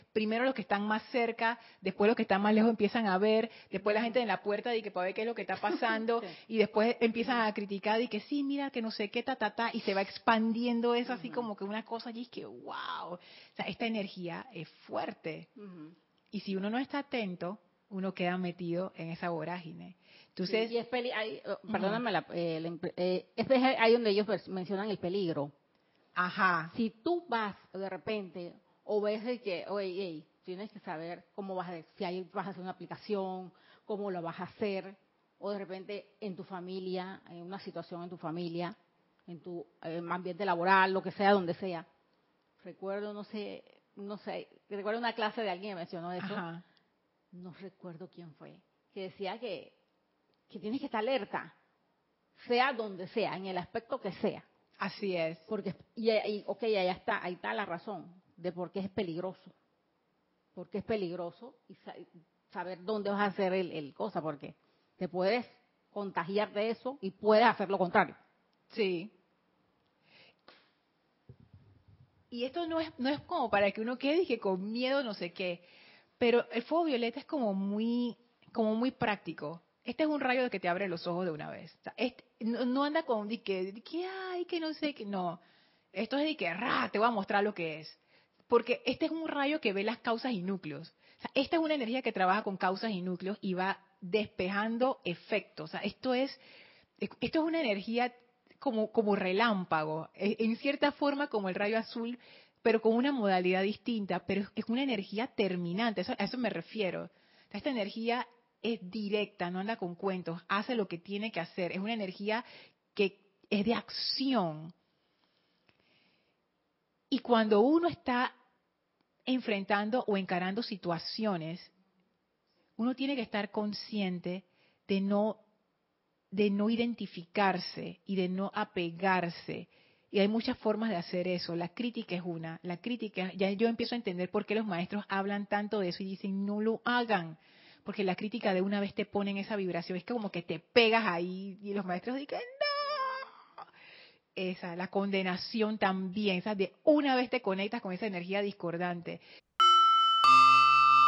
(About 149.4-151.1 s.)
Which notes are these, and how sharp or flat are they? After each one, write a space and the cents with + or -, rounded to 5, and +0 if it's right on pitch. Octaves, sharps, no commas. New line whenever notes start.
E6 +15
D6 +30